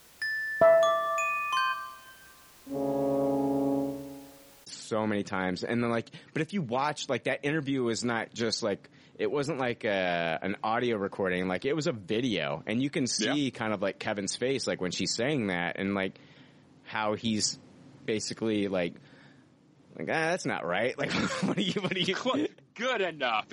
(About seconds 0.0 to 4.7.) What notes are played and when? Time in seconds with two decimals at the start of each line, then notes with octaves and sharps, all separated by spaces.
0.22 A6
0.61 E5
0.83 D6
1.18 D#7
1.53 C6 G6
2.69 D2 C#3 C#4